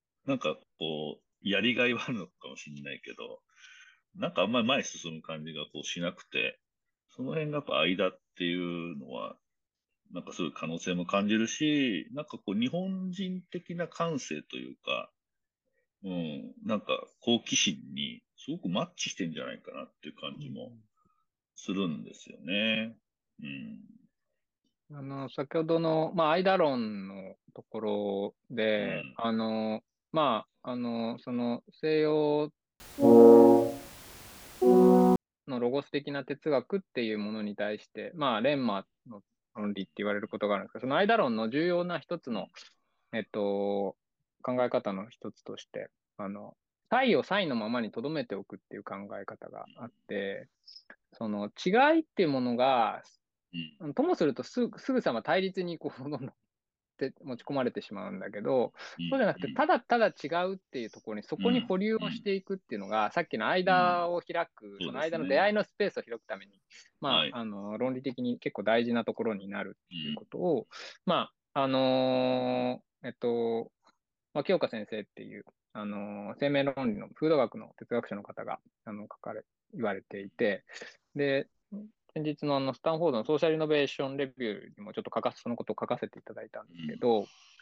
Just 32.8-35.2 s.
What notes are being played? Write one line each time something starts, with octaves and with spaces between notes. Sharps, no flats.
A#2 A#3 C#4
F#3 B3 F#4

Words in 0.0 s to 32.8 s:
なんかこう、やりがいはあるのかもしれないけど、なんかあんまり前に進む感じがこうしなくて、その辺がやっぱ間っていうのは、なんかそういう可能性も感じるし、なんかこう日本人的な感性というか、うん、なんか好奇心にすごくマッチしてんじゃないかなっていう感じもするんですよね。うん。あの、先ほどの、まあ、アイダロンのところで、うん、あの、まあ、あの、その西洋